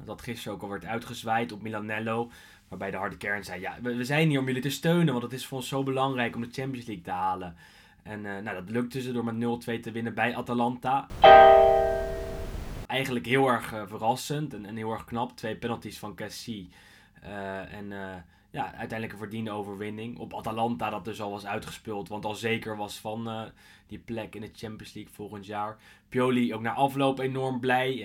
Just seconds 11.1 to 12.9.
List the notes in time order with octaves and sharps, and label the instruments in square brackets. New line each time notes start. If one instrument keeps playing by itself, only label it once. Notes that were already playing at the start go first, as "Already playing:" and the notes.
[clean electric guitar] G4 A#4 D#5 E5 G5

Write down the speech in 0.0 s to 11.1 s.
Dat gisteren ook al werd uitgezwaaid op Milanello. Waarbij de harde kern zei: Ja, we, zijn hier om jullie te steunen. Want het is voor ons zo belangrijk om de Champions League te halen. En uh, nou, dat lukte ze door met 0-2 te winnen bij Atalanta.